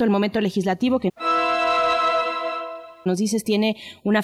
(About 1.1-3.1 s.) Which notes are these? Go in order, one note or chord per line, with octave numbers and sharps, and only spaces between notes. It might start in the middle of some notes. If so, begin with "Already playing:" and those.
E4 B4 E5 F5 C6 E6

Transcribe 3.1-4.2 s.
nos dices tiene una